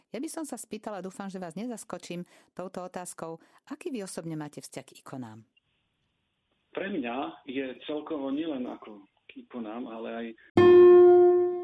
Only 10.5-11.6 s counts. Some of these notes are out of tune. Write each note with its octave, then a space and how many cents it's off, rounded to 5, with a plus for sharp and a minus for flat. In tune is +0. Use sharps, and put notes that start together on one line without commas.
F4 +30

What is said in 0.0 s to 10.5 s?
Ja by som sa spýtala, dúfam, že vás nezaskočím touto otázkou. Aký vy osobne máte vzťah k ikonám? Pre mňa je celkovo nielen ako k ale aj